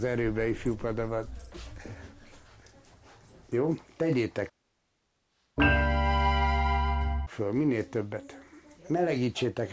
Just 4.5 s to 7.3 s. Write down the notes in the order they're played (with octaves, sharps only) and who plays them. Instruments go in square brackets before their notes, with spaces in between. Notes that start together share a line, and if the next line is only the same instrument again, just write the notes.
[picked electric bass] C#2 A#3 [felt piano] D4 G6 E7 [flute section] G4 F5 B5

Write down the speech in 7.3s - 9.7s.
föl, minél többet melegítsétek